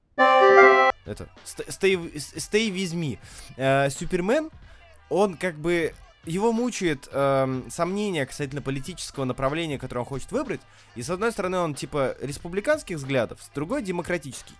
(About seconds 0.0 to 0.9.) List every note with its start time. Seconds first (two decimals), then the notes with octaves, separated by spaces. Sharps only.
0.18 C4 D5
0.41 G4
0.57 F5
0.62 C4 E5